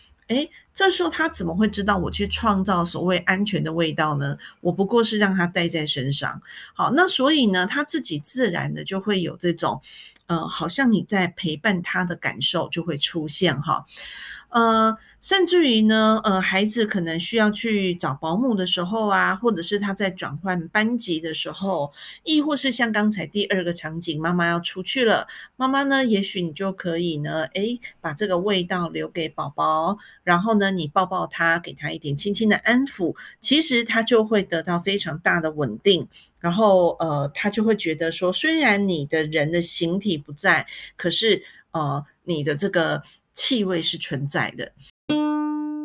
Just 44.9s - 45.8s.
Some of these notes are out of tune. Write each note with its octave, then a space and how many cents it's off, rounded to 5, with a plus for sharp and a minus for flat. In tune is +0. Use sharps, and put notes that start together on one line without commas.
D4 +40